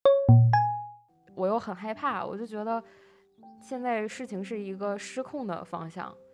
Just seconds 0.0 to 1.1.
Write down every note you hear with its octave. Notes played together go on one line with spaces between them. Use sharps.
C#5
A#2
G#5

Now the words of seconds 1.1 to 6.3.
我又很害怕，我就觉得现在事情是一个失控的方向，